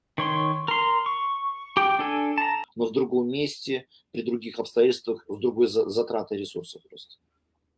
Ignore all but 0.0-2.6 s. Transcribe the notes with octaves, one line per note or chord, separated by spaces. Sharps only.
D#3 C#5 C6
A#4 C6
C#6
G4 G5
D4 A4 G#5
A5 A#5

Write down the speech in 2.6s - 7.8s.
но в другом месте, при других обстоятельствах, с другой затратой ресурсов просто.